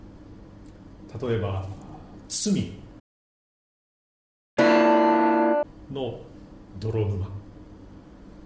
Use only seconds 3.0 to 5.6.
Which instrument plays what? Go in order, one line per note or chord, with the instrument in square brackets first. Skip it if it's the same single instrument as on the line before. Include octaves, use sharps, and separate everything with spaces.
[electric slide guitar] A#3 E4 F4 [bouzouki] D4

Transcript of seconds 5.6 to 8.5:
の泥沼。